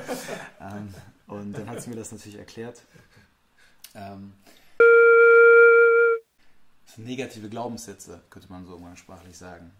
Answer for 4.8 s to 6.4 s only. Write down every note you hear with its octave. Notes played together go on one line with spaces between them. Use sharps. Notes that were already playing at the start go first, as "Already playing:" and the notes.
Already playing: A#4